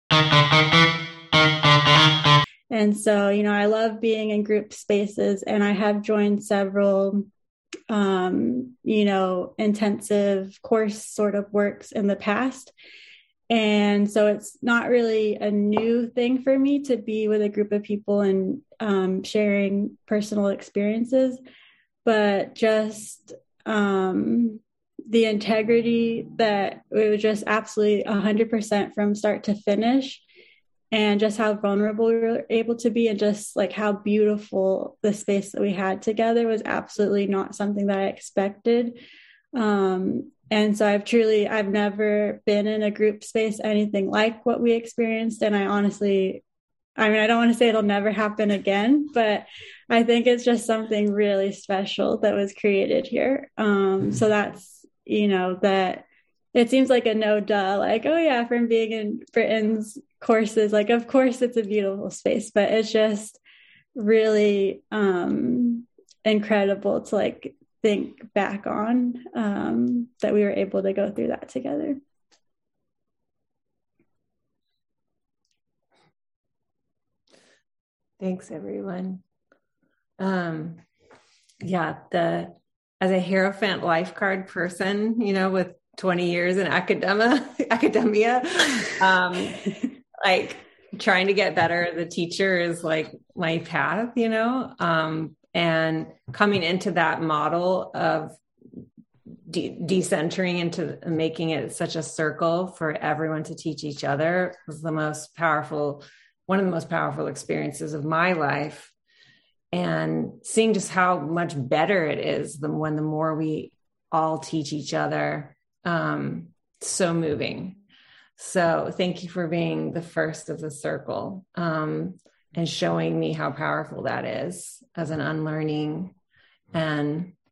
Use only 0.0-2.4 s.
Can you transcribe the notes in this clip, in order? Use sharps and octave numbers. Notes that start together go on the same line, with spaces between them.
D#3
D3
D#3
E3
D#3
D3
D3
D#3
D3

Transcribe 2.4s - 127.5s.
And so, you know, I love being in group spaces and I have joined several, um, you know, intensive course sort of works in the past. And so it's not really a new thing for me to be with a group of people and um, sharing personal experiences, but just um, the integrity that it was just absolutely 100% from start to finish and just how vulnerable we were able to be and just like how beautiful the space that we had together was absolutely not something that i expected. Um, and so i've truly i've never been in a group space anything like what we experienced and i honestly I mean, I don't want to say it'll never happen again, but I think it's just something really special that was created here. Um, so that's you know, that it seems like a no duh, like, oh yeah, from being in Britton's courses, like, of course it's a beautiful space, but it's just really um, incredible to like think back on um, that we were able to go through that together. Thanks, everyone. Um, yeah, the as a Hierophant life card person, you know, with 20 years in academia, academia, um, like trying to get better the teacher is like my path, you know, um, and coming into that model of de- decentering into making it such a circle for everyone to teach each other was the most powerful, one of the most powerful experiences of my life. And seeing just how much better it is than when the more we all teach each other um, so moving. So thank you for being the first of the circle. Um, and showing me how powerful that is as an unlearning and